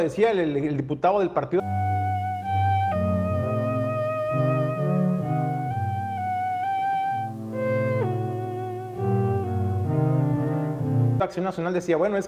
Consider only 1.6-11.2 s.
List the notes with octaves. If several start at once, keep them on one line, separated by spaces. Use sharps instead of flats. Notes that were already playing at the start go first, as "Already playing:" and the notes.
Already playing: G2 F#5
G2 G5
F#2 A2 D#5
A2 C3
C3 D#3
D3 F#3
C3 D#3 F#5
G2 A#2 G5
F#5
G5
A2 C3
C5
F#4
G2 A#2 G4
G2 A#2 F#4
C3 D#3 D#4
D4
C3 D#3
D4
A#2 D3 C4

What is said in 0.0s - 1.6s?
decía, el, el diputado del Partido